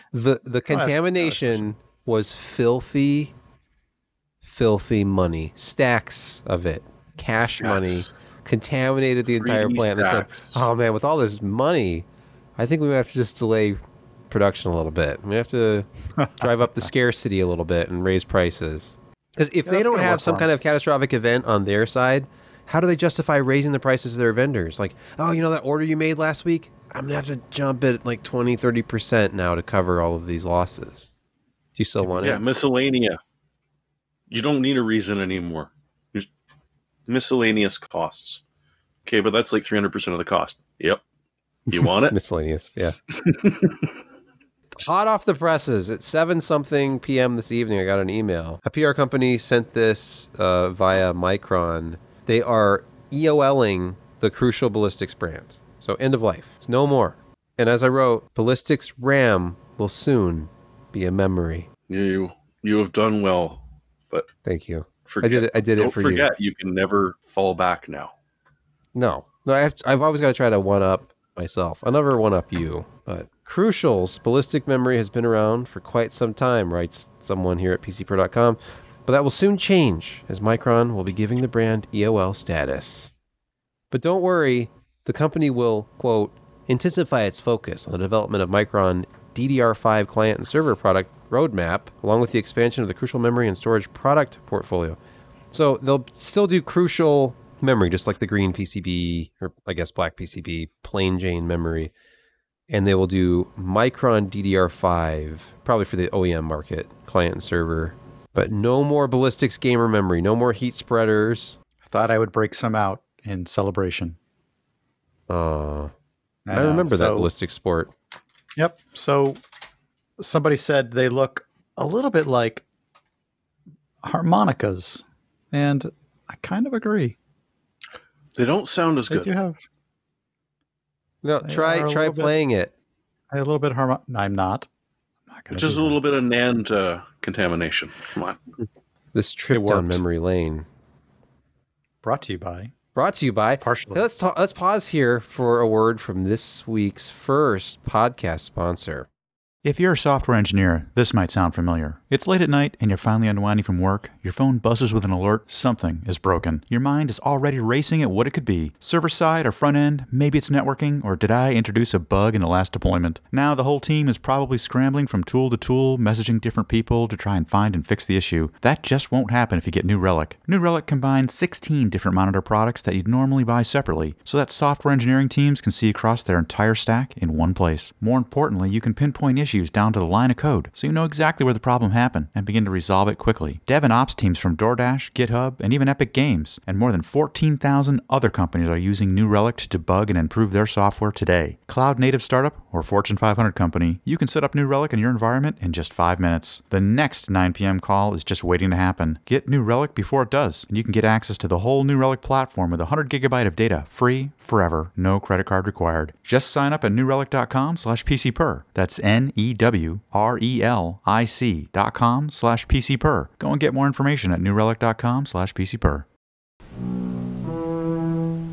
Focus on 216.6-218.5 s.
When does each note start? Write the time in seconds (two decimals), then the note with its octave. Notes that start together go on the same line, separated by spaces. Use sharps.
216.73 B1
217.46 E3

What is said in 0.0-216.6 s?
The the oh, contamination oh, was filthy, filthy money, stacks of it, cash yes. money, contaminated the entire plant. Said, "Oh man, with all this money, I think we might have to just delay production a little bit. We have to drive up the scarcity a little bit and raise prices. Because if yeah, they don't have some kind of catastrophic event on their side, how do they justify raising the prices of their vendors? Like, oh, you know that order you made last week? I'm going to have to jump it like 20, 30% now to cover all of these losses. Do you still want yeah, it? Yeah, miscellanea. You don't need a reason anymore. Just miscellaneous costs. Okay, but that's like 300% of the cost. Yep. You want it? miscellaneous, yeah. hot off the presses at 7 something p.m. this evening. I got an email. A PR company sent this uh, via Micron. They are EOLing the Crucial Ballistix brand. So end of life. It's no more. And as I wrote, Ballistix RAM will soon be a memory. You you have done well, but Thank you. Forget, I did it. I did don't it for forget you. you can never fall back now. No, no. I have, I've always got to try to one up myself. I'll never one up you. But Crucial's ballistic memory has been around for quite some time, writes someone here at PCPro.com. But that will soon change as Micron will be giving the brand EOL status. But don't worry, the company will quote intensify its focus on the development of Micron DDR5 client and server product roadmap, along with the expansion of the Crucial memory and storage product portfolio. So they'll still do Crucial memory, just like the green PCB, or I guess black PCB, plain Jane memory. And they will do Micron DDR5, probably for the OEM market, client and server. But no more Ballistix gamer memory, no more heat spreaders. I thought I would break some out in celebration. Uh, I, know. remember that ballistic sport. Yep. So somebody said they look a little bit like harmonicas, and I kind of agree. They don't sound as They good. do have No, They try try little bit- playing it. a little bit harmon. I'm not. I'm not gonna Which is a little bit of NAND uh, contamination. Come on. This trip It down memory lane. brought to you by Brought to you by partially. Let's ta- let's pause here for a word from this week's first podcast sponsor. If you're a software engineer, this might sound familiar. It's late at night and you're finally unwinding from work. Your phone buzzes with an alert something is broken. Your mind is already racing at what it could be server side or front end, maybe it's networking, or did I introduce a bug in the last deployment? Now the whole team is probably scrambling from tool to tool, messaging different people to try and find and fix the issue. That just won't happen if you get New Relic. New Relic combines 16 different monitor products that you'd normally buy separately, so that software engineering teams can see across their entire stack in one place. More importantly, you can pinpoint issues down to the line of code, so you know exactly where the problem happened and begin to resolve it quickly. Dev and ops teams from DoorDash, GitHub, and even Epic Games, and more than 14,000 other companies are using New Relic to debug and improve their software today. Cloud native startup or Fortune 500 company, you can set up New Relic in your environment in just five minutes. The next 9 p.m. call is just waiting to happen. Get New Relic before it does, and you can get access to the whole New Relic platform with 100 gigabyte of data, free, forever, no credit card required. Just sign up at newrelic.com slash pcper. That's N-E-W-R-E-L-I-C dot com slash pcper. Go and get more information at newrelic.com slash pcper.